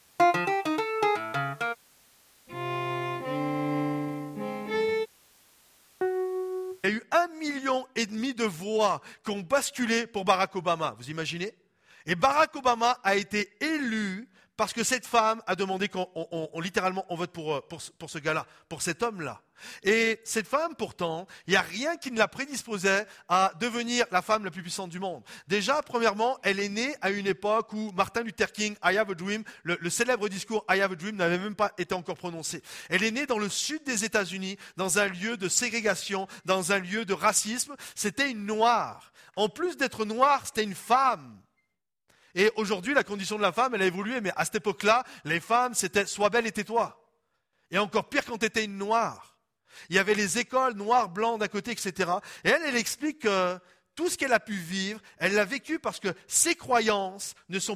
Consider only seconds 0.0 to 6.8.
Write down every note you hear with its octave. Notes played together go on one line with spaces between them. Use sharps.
F4
F3
G4
D#4
A4
G#4
A2
C#3
A#3
C3 F4
D3 C4
G#3 C4
A4
F#4